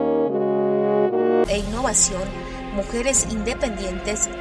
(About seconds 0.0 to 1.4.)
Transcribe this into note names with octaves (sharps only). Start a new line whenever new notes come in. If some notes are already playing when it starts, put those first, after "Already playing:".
Already playing: D#2 D#3 A#3 C#4
C#3 G#3 F#4
A#2 A#3 D#4 F#4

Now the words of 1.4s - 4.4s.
e innovación. Mujeres independientes,